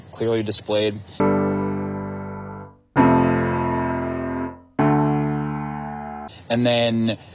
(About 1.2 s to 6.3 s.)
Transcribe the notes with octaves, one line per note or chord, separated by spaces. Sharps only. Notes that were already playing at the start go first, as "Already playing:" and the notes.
Already playing: G1 G2 G3 D4 A4
F1 F2 C3 F3 A3
D2 D3 A3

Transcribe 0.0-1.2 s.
clearly displayed.